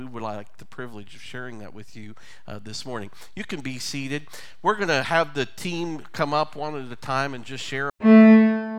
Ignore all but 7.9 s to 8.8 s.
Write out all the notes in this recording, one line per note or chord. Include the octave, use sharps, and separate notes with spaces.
A3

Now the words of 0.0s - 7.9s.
would like the privilege of sharing that with you uh, this morning. You can be seated. We're going to have the team come up one at a time and just share